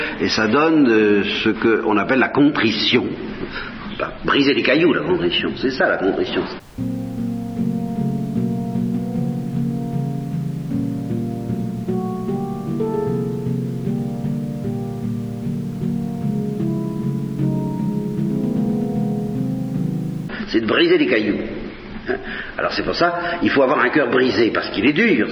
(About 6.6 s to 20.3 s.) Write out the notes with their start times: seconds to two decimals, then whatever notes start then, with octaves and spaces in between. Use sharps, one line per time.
6.78 A#2 F#3 A#3 C4
7.18 A#2 F#3 A#3
7.56 C#3 F#3 A3 A#3
7.96 C#3 F#3 A3
8.35 B2 F#3 A#3
8.75 B2 F#3 A#3
8.94 B3
9.14 C#3 F3 A#3
9.53 C#3 F3 A#3
9.93 C#3 E3 G3
10.31 C#3 E3 G3
10.70 A#2 G3 A#3 C#4
11.10 A#2 G3 A#3 F4
11.49 B2 F#3 A3
11.88 B2 F#3 A3 F#4
12.27 D3 G3 A#3 G4
12.67 D3 G3 A#3 E4
12.80 A4
12.94 G#4
13.07 C3 F3 A#3
13.46 C3 F3 A#3
13.85 D3 G3 A#3 G4
14.24 D3 G3 A#3
14.64 A#2 G3 A#3 G4
15.03 A#2 G3 A#3
15.43 D3 F#3 A#3
15.81 D3 F#3 A#3 F#4
16.21 C#3 F3 G#3
16.60 C#3 F3 G#3 E4
16.99 C#3 F#3 A3
17.39 C#3 F#3 A3 D#4
17.78 D3 F3 G#3
18.17 D3 F3 G#3 E4
18.30 C4
18.43 A#3
18.56 C3 E3 G#3 B3
18.69 A#3
18.81 B3
18.95 C3 E3 G#3
19.35 C3 D#3 F#3 C4
19.74 C3 D#3 F#3 B3